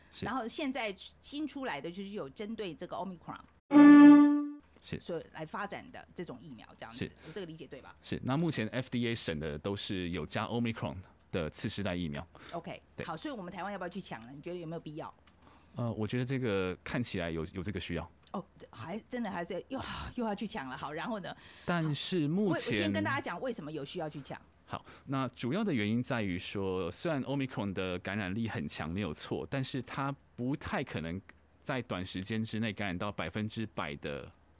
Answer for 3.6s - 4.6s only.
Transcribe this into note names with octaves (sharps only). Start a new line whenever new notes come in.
D4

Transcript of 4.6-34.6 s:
是所以来发展的这种疫苗，这样子，我这个理解对吧？是。那目前 FDA 审的都是有加 Omicron 的次世代疫苗。OK，好，所以我们台湾要不要去抢呢？你觉得有没有必要？呃，我觉得这个看起来有有这个需要。哦，还真的还是又又要去抢了。好，然后呢？但是目前我先跟大家讲为什么有需要去抢。好，那主要的原因在于说，虽然 Omicron 的感染力很强，没有错，但是它不太可能 在短时间之内感染到百分之百的。